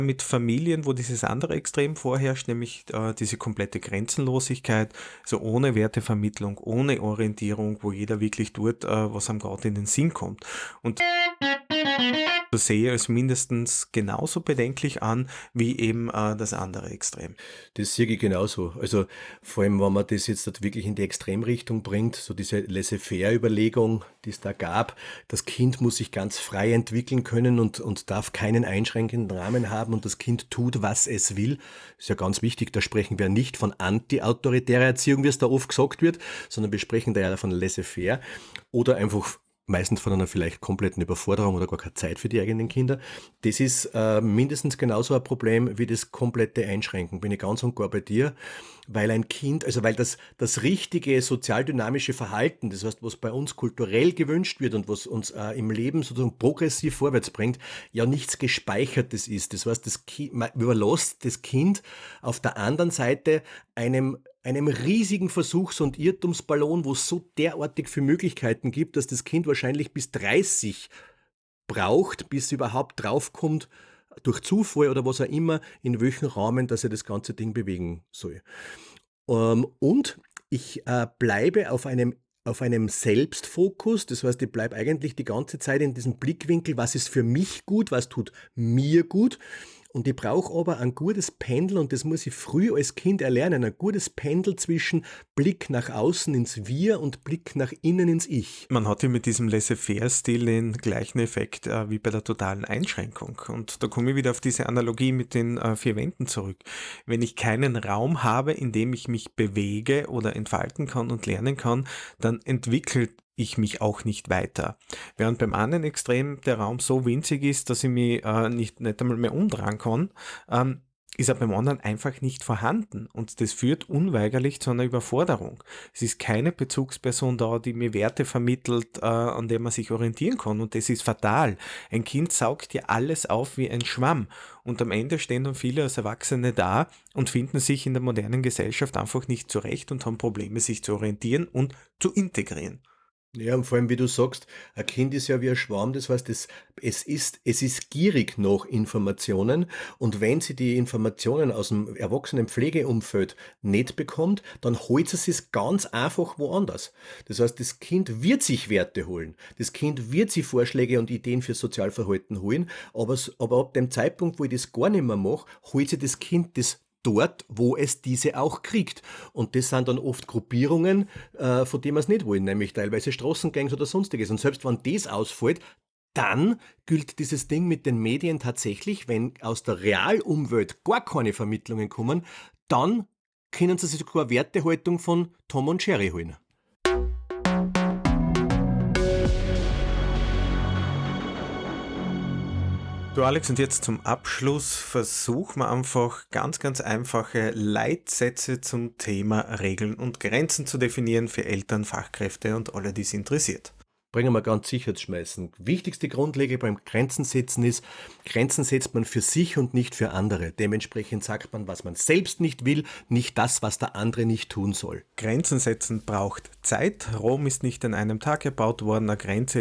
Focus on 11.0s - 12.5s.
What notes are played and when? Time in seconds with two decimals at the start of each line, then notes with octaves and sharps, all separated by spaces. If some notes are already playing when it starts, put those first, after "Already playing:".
Already playing: F4
11.42 C#4
11.71 D#4
11.85 C#4
11.99 B3
12.13 D#4
12.26 F4